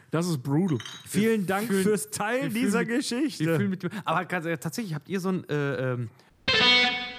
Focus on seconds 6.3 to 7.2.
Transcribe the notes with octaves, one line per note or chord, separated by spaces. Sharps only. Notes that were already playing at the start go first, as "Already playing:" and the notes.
C5
A4
B3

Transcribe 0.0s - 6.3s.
Das ist brutal. Vielen Dank fühlen- fürs Teilen fühlen dieser mit- Geschichte. Mit Aber tatsächlich, habt ihr so ein, äh, ähm,